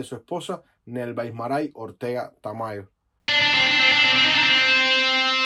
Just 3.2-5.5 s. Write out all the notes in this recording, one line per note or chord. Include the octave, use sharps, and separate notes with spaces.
D4
D4
C4
D4
C4
D4
C4
C4
D#4
D4
C4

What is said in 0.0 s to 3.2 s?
de su esposa Nelva Ismaray Ortega Tamayo.